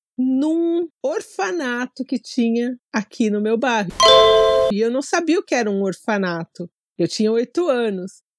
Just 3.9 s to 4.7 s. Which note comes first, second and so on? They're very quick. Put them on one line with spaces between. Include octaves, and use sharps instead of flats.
C6 E5 A4 C5